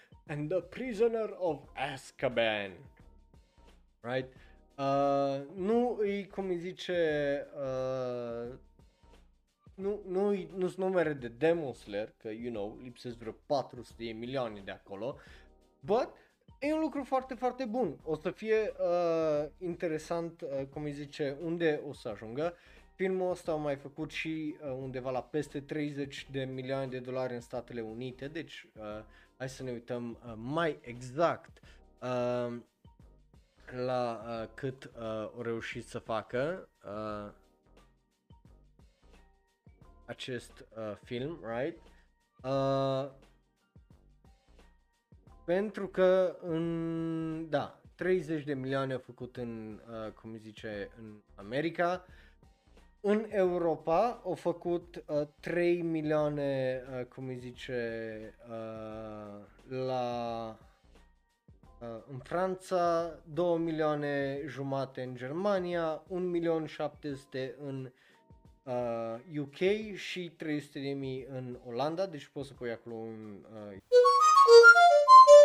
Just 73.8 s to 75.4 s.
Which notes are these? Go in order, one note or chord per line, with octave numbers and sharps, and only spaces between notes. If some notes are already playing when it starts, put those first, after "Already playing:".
B4
C#6
D#6
C#6
A#4
F6
F5
D5
C6
D5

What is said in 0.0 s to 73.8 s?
and the Prisoner of Azkaban. Right? Uh, nu îi, cum îi zice, uh, nu, nu, nu sunt numere de Demon Slayer, că, you know, lipsesc vreo 400 de milioane de acolo, but E un lucru foarte, foarte bun. O să fie uh, interesant, uh, cum îi zice, unde o să ajungă. Filmul ăsta a mai făcut și uh, undeva la peste 30 de milioane de dolari în Statele Unite, deci uh, hai să ne uităm uh, mai exact uh, la uh, cât uh, o reușit să facă uh, acest uh, film, right? Uh, pentru că în, da, 30 de milioane a făcut în, uh, cum zice, în America, în Europa au făcut uh, 3 milioane, uh, cum îi zice, uh, la uh, în Franța, 2 milioane jumate în Germania, 1 milion 700 în uh, UK și 300 de mii în Olanda, deci poți să pui acolo un, uh,